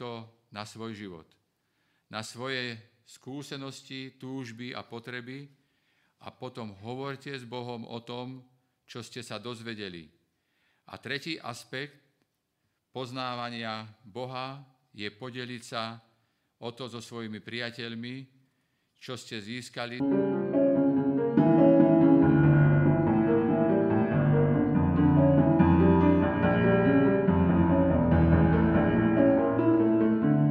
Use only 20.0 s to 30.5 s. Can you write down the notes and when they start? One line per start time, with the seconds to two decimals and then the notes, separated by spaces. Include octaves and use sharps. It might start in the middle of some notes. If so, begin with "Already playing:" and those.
Already playing: C#3
20.11 G3
20.32 F3
20.53 C#4
20.75 C#3
20.96 C#3
21.17 A#3
21.37 E3
21.58 C#4
21.80 E3
22.01 C#3
22.22 D2
22.43 G1
22.64 F3
22.85 E3
23.06 A2
23.27 A#3
23.49 E3
23.69 G3
23.90 A2
24.11 G1
24.32 A#3
24.53 D3
24.75 F2
24.96 D3
25.17 C#4
25.38 E3
25.59 F2
25.80 G3
26.01 D4
26.22 A#1
26.43 A#1
26.64 G3
26.85 C#3
27.06 G3
27.28 F2
27.48 A1
27.69 C#4
27.90 E1
28.11 E2
28.32 A1
28.53 A3
28.74 A#1
28.95 A2
29.17 C#4
29.37 A#2
29.58 E4
29.80 A3
30.01 A3
30.22 D3